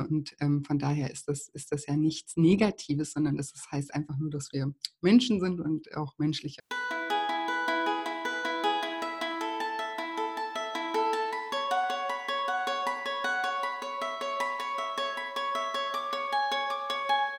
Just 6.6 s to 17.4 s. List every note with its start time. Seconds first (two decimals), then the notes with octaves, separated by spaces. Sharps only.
6.71 B4
6.91 E4
7.10 G#4
7.29 E4
7.48 B4
7.68 E4
7.86 G#4
8.06 E4
8.25 B4
8.45 E4
8.64 G#4
8.83 E4
9.02 E5
9.21 E4
9.41 A4
9.60 A5
9.79 E5
9.98 E4
10.17 A4
10.37 A5
10.55 E5
10.75 E4
10.94 A4
11.13 A5
11.32 B5
11.52 C#5
11.71 F#5
11.90 C#5
12.09 B5
12.28 C#5
12.48 F#5
12.67 C#5
12.87 B5
13.06 C#5
13.24 F#5
13.44 C#5
13.63 B5
13.82 C#5
14.01 E5
14.21 C#5
14.40 B5
14.60 C#5
14.78 E5
14.98 C#5
15.17 B5
15.36 C#5
15.55 E5
15.74 C#5
15.94 D6
16.13 C#5
16.32 G#5
16.51 C#5
16.70 D6
16.90 C#5
17.09 G#5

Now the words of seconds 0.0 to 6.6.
Und ähm, von daher ist das, ist das ja nichts Negatives, sondern das heißt einfach nur, dass wir Menschen sind und auch menschliche